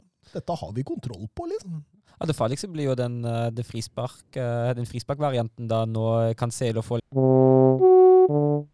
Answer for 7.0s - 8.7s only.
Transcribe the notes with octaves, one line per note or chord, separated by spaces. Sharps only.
C3
F#4
D3